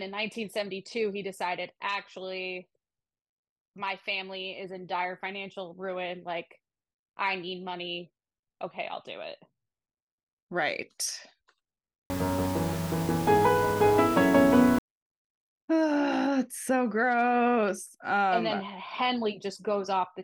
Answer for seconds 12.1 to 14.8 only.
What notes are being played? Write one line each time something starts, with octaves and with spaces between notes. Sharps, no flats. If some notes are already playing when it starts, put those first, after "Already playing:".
Already playing: F#2 C#4
F#2
F#2
E3
E3
E3
E3
G#2 G#4 G#5
G#2 B4 B5
G#3
G#2 G#4 G#5
B3 E4 E5
F#3 C#4 C#5
E2 C#4 C#5
E2 B3 B4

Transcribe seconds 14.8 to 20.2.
Ah, it's so gross. Um, and then Henley just goes off the